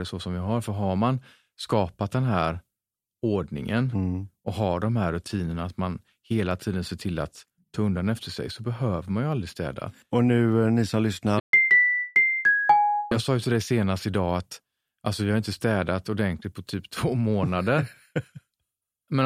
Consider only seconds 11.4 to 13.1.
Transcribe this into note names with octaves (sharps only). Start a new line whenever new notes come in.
C7
B6
C7
G#6
G#5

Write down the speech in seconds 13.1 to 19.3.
Jag sa ju till dig senast idag att alltså, jag har inte städat ordentligt på typ två månader. Men